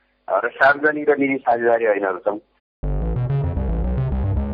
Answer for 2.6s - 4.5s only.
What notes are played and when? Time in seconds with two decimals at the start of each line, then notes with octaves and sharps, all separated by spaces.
2.83 G1
3.01 A1
3.16 B2
3.30 C#3
3.44 F2
3.56 C2
3.69 A1
3.84 B1
3.98 C3
4.12 C2
4.24 G2
4.36 C#2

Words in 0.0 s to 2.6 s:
र सार्वजनिक र निजी साझेदारी ऐनहरू छन्